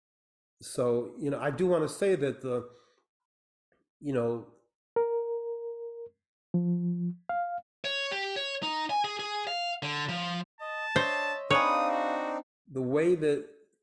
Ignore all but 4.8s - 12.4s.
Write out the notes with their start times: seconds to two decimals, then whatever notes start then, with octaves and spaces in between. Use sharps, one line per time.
4.96 A#4
6.54 F3
7.29 F5
7.85 C#5
8.11 G4
8.36 C#5
8.63 D#4
8.90 G#5
9.05 G#4
9.19 G#4
9.47 F5
9.83 D3
10.09 F3
10.61 D#5 A5
10.96 D4 C5 C#5 D#5 E5
11.51 C4 D4 D#4 G#4 B4 C#5 F5 D#6
11.90 F#4